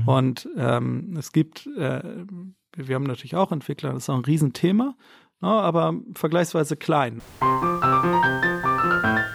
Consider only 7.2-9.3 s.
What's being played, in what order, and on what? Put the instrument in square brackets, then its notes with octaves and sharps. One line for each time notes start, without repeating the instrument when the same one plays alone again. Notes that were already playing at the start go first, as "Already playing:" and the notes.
[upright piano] C3 C6
F3 D6
C3 E6
D6
F3
A#5
C3 G6
F3 A6
C3 D6
E6
F3
F6
A2 G6
A6